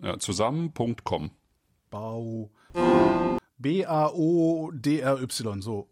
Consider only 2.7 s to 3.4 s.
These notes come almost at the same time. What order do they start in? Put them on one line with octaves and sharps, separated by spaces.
F3 E2 C3 G2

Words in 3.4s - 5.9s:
B-A-O-D-R-Y, so.